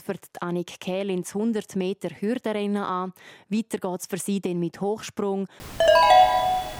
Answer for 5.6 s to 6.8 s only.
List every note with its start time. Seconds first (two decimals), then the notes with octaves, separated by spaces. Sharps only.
5.80 E5
5.88 D#5
5.95 B5
6.03 G#5
6.10 F#5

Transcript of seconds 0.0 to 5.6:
für Annik Kehl ins 100 Meter Hürdenrennen an. Weiter geht es für sie dann mit Hochsprung,